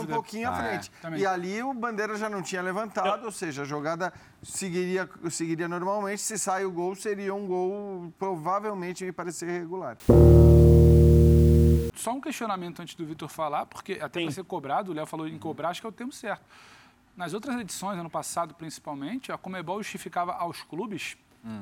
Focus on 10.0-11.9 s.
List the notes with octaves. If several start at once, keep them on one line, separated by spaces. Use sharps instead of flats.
D#2 A#2